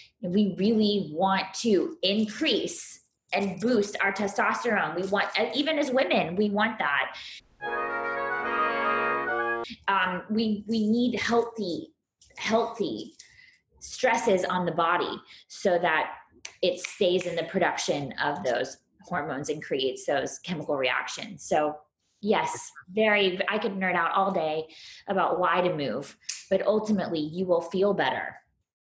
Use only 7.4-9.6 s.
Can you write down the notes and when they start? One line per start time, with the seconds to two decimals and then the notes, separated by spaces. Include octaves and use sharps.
7.61 C#2 C#3 A#3 G#5
7.75 D#5
7.89 A#4
8.02 A#4
8.16 C#5
8.30 F#5
8.42 C#2 C#3 A#3 D#5
8.57 D#5
8.70 C#5
8.84 D#5
9.24 A#2 A#3 F#5
9.39 G#5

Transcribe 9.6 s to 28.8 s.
Um, we we need healthy, healthy stresses on the body so that it stays in the production of those hormones and creates those chemical reactions. So yes, very. I could nerd out all day about why to move, but ultimately, you will feel better